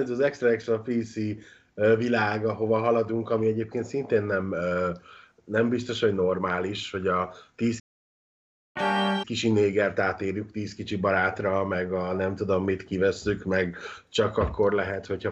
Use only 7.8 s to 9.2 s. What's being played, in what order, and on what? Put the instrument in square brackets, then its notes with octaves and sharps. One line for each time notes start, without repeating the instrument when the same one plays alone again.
[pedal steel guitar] G3 F#4 [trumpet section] A#3 C#4 D4 [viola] G4 G5